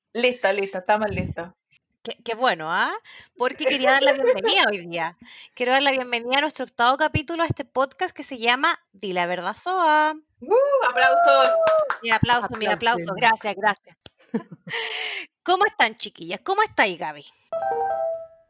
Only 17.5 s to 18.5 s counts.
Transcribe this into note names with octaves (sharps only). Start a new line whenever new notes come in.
E5
G5
A#4
G5
E5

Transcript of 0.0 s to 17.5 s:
listo, listo, estamos listos. Qué, qué bueno, ¿ah? Porque quería dar la bienvenida hoy día. Quiero dar la bienvenida a nuestro octavo capítulo a este podcast que se llama Di la verdad, Soa. ¡Uh! ¡Aplausos! Mi aplauso, mi aplauso. Aplausos. Gracias, gracias. ¿Cómo están, chiquillas? ¿Cómo estáis, Gaby?